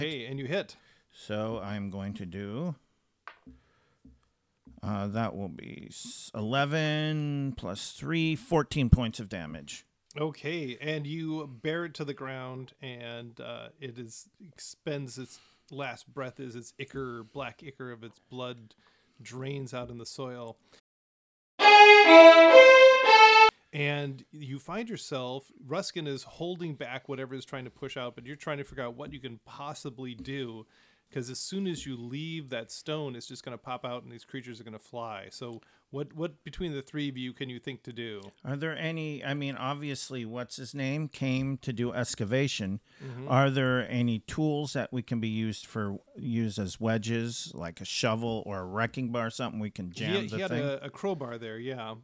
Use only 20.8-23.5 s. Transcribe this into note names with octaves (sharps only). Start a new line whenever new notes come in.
G#4
E4
C5
A4